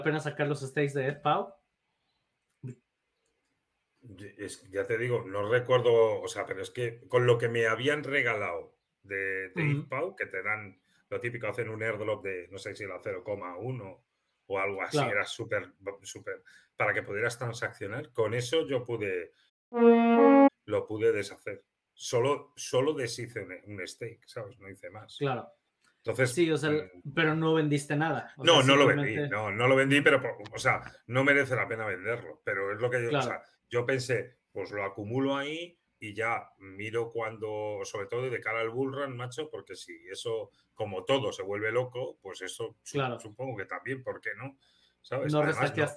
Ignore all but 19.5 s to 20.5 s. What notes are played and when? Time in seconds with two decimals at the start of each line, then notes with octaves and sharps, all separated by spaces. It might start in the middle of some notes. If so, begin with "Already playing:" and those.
19.74 A#3
20.17 C#4